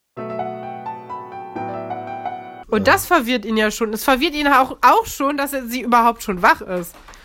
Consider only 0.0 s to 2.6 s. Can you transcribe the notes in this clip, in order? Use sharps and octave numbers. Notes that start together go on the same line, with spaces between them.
B2 F#3 A3 E5
E5
F#5
G5
A5
B5
G5
A2 F#3 B3 G5
D5
E5
F#5
G5
F#5